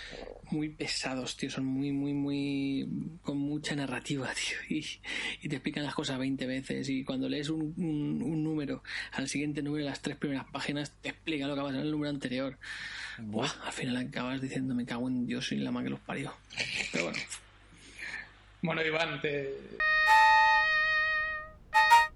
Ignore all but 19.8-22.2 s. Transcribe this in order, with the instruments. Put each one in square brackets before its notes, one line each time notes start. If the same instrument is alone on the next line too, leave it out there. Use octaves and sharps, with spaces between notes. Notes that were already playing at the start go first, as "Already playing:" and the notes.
Already playing: [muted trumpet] D#5
[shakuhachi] A5
[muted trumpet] D#5 [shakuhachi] A5
[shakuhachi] A#5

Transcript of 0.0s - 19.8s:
muy pesados, tío. Son muy, muy, muy... con mucha narrativa, tío. Y, y te explican las cosas 20 veces. Y cuando lees un, un- un número, al siguiente número, las tres primeras páginas, te explica lo que va a pasar en el número anterior. Buah, al final acabas diciendo, me cago en Dios y la madre que los parió. Pero bueno, Bueno, Iván, te,